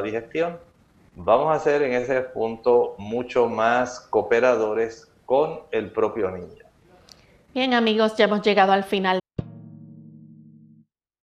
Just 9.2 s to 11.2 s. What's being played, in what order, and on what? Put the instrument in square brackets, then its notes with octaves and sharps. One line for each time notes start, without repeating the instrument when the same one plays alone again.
[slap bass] A2 D#3 F#3 A#3